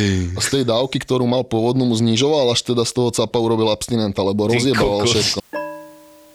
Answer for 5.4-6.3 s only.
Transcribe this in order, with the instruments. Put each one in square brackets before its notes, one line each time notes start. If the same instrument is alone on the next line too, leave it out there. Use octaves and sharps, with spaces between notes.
[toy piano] D#4 D5 B5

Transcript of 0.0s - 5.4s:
A z tej dávky, ktorú mal pôvodnú, mu znižoval, až teda z toho capa urobil abstinenta, lebo rozjebal všetko.